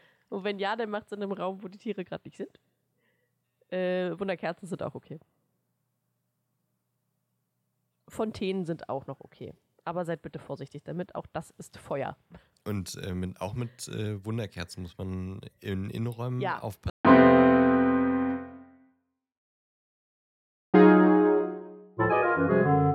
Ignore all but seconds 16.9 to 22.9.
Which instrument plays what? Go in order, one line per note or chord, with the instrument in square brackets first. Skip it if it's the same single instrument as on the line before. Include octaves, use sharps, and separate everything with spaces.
[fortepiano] F2 C3 B3 C4
[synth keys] F#3 D#4 F4 G#4
[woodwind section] C#2 A2 F3 E4 F4 A4
F#4 G#4 B4 D5 D#5 G#5
F4 A#4
F#2 E3
C3 F3 G3 G#3 F#4 G#4
F#2 D3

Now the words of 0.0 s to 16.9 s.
Und wenn ja, dann macht es in einem Raum, wo die Tiere gerade nicht sind. Äh, Wunderkerzen sind auch okay. Fontänen sind auch noch okay. Aber seid bitte vorsichtig damit, auch das ist Feuer. Und äh, mit, auch mit äh, Wunderkerzen muss man in Innenräumen Ja, aufpassen.